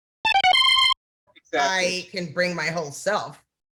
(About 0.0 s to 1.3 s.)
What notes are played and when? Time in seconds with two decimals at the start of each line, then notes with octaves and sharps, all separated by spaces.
0.25 A5
0.34 G5
0.44 F#5
0.53 C6